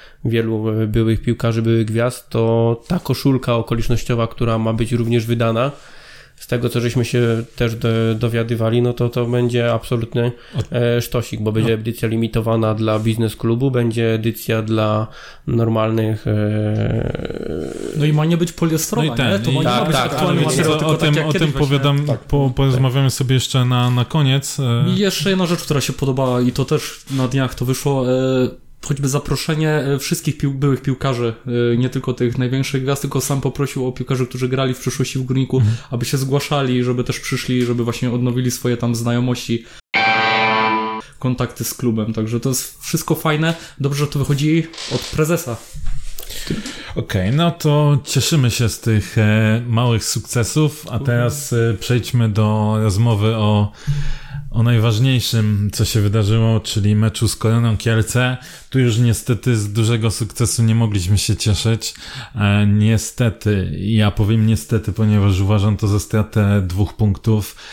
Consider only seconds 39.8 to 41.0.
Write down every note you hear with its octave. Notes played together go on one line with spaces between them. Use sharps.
A2 G5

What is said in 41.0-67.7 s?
kontakty z klubem. Także to jest wszystko fajne. Dobrze, że to wychodzi od prezesa. Okej, okay, no to cieszymy się z tych e, małych sukcesów, a teraz e, przejdźmy do rozmowy o o najważniejszym, co się wydarzyło, czyli meczu z Koroną Kielce. Tu już niestety z dużego sukcesu nie mogliśmy się cieszyć. E, niestety, ja powiem niestety, ponieważ uważam to za stratę dwóch punktów,